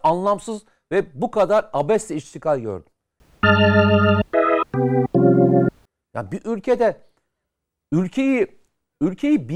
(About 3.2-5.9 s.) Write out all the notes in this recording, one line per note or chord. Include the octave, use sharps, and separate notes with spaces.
G2 G#3 D#5 A5 F6
E4 G#4 B4 D#5 E5
C3 B3 G4
C3 F3 G3 C#4 F4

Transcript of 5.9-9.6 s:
Yani bir ülkede ülkeyi ülkeyi bir